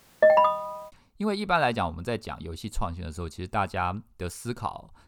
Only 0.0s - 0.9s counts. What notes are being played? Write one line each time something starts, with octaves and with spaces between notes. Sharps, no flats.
D#5
G5
B5
D#6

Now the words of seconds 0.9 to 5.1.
因为一般来讲，我们在讲游戏创新的时候，其实大家的思考